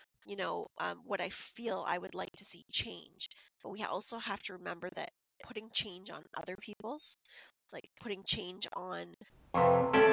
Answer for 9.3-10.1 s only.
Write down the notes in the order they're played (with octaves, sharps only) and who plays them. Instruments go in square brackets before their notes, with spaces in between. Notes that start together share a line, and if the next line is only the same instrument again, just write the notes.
[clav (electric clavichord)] F2 C3 [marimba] B4 C6 C#6
[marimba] C4 [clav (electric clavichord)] C#4 E5 G5 [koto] A4 D5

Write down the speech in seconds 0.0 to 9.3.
you know, um, what I feel I would like to see change. But we also have to remember that putting change on other people's, like putting change on,